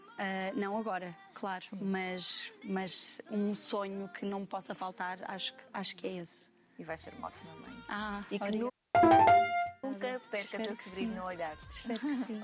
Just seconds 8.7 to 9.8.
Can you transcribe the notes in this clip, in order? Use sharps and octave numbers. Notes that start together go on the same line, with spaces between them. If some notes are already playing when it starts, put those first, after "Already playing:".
F5
E4
G5
A5
F5